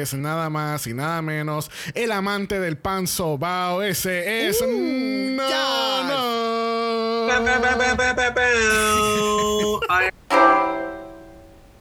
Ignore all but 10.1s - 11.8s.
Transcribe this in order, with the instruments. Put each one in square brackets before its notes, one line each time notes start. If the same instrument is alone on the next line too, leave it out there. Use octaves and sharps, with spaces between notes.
[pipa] F#3 E4 G4 C5